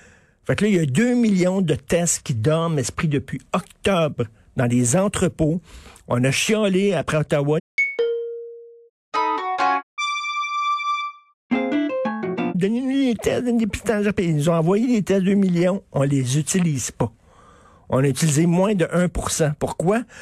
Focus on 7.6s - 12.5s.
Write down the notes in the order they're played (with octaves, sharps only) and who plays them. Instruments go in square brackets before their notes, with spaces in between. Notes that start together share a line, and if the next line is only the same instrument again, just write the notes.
[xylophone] C#7
A#4
[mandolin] D#4 A4 B5
F#4
C#4 F4 F#4 G#5
[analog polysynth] D6
[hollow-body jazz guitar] A#3 C4 G#4 C5 F5
D4 E4
C5
A3 G#5
B1 F2 A2 F#4
B1 A#2 F3 B3 D4 F5